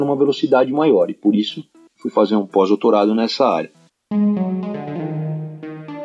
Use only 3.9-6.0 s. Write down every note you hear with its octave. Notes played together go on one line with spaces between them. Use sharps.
G#3
F#3
G#3
D3
D3
F3
D#3
D#3
D4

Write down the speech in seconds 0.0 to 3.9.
numa velocidade maior, e por isso fui fazer um pós-doutorado nessa área.